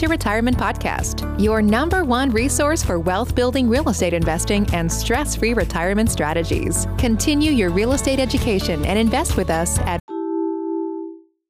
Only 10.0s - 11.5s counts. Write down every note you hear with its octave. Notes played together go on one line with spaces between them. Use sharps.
E4 G4 A5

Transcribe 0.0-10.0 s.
to Retirement Podcast, your number one resource for wealth building real estate investing and stress free retirement strategies. Continue your real estate education and invest with us at